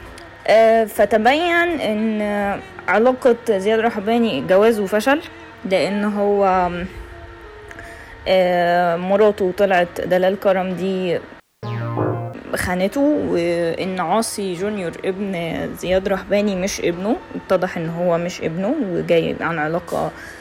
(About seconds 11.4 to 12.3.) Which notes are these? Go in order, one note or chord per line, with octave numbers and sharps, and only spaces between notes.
A#2 G#3
D4
G#1 D3 G#5
C5